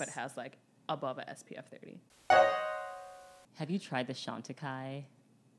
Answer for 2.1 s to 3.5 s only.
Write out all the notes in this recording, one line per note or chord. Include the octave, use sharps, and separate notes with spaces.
C5 C#5 D#5 F#5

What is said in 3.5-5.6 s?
Have you tried the Chantecaille?